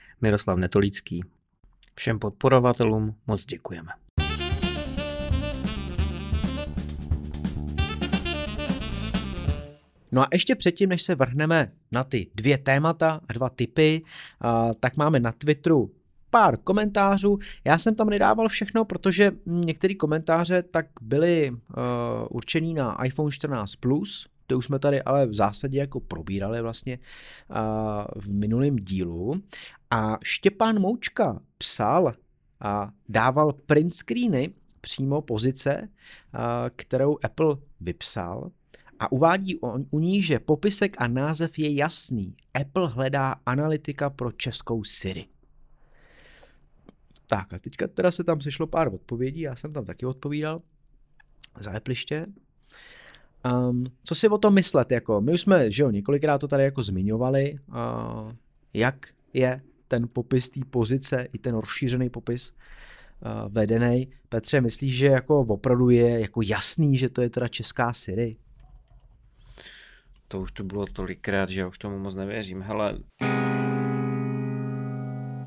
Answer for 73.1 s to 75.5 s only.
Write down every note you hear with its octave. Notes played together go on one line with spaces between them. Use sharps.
C3 G#3 B3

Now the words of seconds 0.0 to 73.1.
Miroslav Netolický. Všem podporovatelům moc děkujeme. No a ještě předtím, než se vrhneme na ty dvě témata a dva typy, tak máme na Twitteru pár komentářů. Já jsem tam nedával všechno, protože některé komentáře tak byly uh, určený na iPhone 14 Plus, to už jsme tady ale v zásadě jako probírali vlastně uh, v minulém dílu. A Štěpán Moučka psal a dával print screeny přímo pozice, uh, kterou Apple vypsal a uvádí u ní, že popisek a název je jasný. Apple hledá analytika pro českou Siri. Tak a teďka teda se tam sešlo pár odpovědí, já jsem tam taky odpovídal za Appliště. Um, co si o tom myslet? Jako, my už jsme, že jo, několikrát to tady jako zmiňovali, uh, jak je ten popis té pozice, i ten rozšířený popis uh, vedený. Petře, myslíš, že jako opravdu je jako jasný, že to je teda česká Siri? To už to bylo tolikrát, že já už tomu moc nevěřím. Hele,